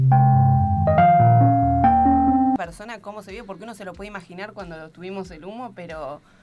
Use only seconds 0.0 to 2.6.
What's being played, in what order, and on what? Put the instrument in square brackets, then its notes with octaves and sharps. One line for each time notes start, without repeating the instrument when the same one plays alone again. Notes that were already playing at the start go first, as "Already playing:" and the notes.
Already playing: [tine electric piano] C3
G#3 G5
G2
F2
D#3
D#5
F3 F5
A#2
C#4
D#2
A#3 G5
C#4
C4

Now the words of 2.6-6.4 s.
persona cómo se vio, porque uno se lo puede imaginar cuando tuvimos el humo, pero,